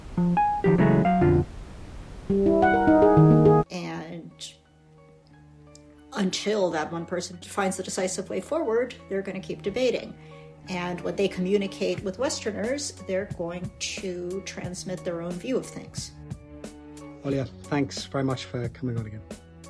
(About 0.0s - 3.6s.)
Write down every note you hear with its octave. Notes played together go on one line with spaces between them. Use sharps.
F3
G#5
D#3 F3 G4
C#3 E3 F#3 G#3 A3 C#4
F#3 F5
B1 F2 D3 F4
G3
E4
F#5
A#4
D#4
G#4
D#3
A#3
G#4